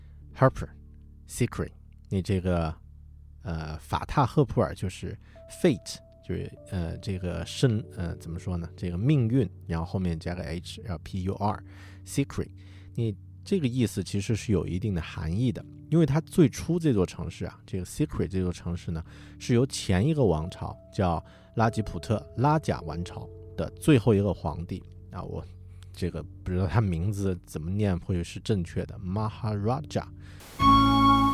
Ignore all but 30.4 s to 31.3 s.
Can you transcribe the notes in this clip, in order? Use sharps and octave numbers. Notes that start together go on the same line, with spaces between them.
A1 A2 C#4 C#6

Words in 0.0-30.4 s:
Harper Sikri）。你这个呃，法塔赫普尔就是 Fate，就是呃，这个圣呃，怎么说呢？这个命运，然后后面加个 H，然后 P U R secret。你这个意思其实是有一定的含义的。因为它最初这座城市啊，这个 Secret 这座城市呢，是由前一个王朝叫拉吉普特拉贾王朝的最后一个皇帝啊，我 这个不知道他名字怎么念或者是正确的，Maharaja